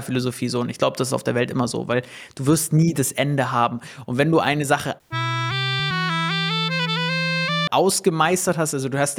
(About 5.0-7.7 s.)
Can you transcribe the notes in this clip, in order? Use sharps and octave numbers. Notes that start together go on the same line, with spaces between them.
B2 E4
C3 G4
D3
E3 F#4
E4
G4
A4
C5
B4
A4
B4
C5
E3 D5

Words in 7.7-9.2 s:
ausgemeistert hast, also du hast